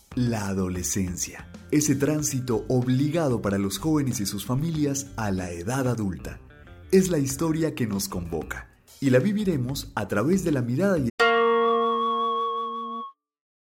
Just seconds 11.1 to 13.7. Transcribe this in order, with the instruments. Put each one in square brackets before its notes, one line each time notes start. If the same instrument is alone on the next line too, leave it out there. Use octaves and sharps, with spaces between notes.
[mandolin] A#3 [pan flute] C#6